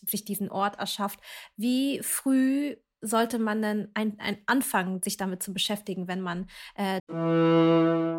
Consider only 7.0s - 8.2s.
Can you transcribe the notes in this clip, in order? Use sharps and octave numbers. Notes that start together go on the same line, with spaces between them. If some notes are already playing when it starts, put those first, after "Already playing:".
E3